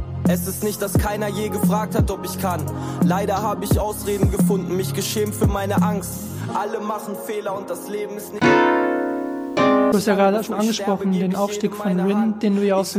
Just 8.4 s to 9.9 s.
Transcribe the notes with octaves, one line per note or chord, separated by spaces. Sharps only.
B3 C#4 D#4 F4 A4
G#3 C4 D5